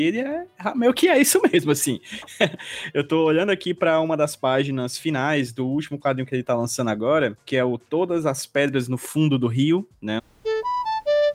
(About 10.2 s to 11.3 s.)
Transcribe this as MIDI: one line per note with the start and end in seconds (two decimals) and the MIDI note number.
10.44 10.62 69
10.63 10.84 83
10.84 10.98 81
11.05 11.28 74